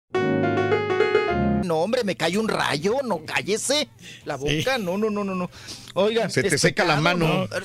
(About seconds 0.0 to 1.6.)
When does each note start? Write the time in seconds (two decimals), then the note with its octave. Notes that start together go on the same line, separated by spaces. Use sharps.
0.15 G#2 D#3 A#3 C#4 F#4
0.43 F4
0.57 F#4
0.72 G#4
0.90 F#4
1.00 G#4
1.15 G#4
1.28 D#2 C#3 F3 G#3 F4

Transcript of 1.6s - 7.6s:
No, hombre, me cae un rayo, no, cállese la boca, no, no, no, no, no. Oiga, Se te seca la pecado, mano, ¿no?